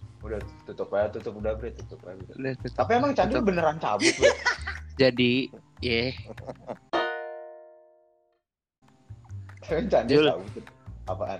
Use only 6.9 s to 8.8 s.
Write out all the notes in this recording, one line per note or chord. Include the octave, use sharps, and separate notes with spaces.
F4 A#4 D#5 F#5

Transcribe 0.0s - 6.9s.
Udah tutup aja, tutup udah bre, tutup aja. Udah, tutup. Tapi emang Candi Tutup. beneran cabut. Jadi, ya,